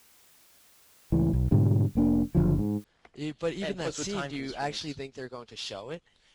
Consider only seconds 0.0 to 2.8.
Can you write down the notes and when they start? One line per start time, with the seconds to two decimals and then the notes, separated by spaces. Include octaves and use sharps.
1.12 C#2 A2 E3
1.33 B1
1.51 G#2 B2 D3 G3
1.95 F1 A#3 D4
2.35 F#1 D2 D3 F3
2.58 G#2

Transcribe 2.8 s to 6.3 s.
E- But even that scene, do you constraints. actually think they're going to show it?